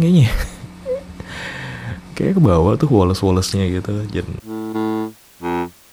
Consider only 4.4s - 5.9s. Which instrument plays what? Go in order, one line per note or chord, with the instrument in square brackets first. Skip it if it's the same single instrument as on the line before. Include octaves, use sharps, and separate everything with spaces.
[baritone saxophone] A2
A2
F2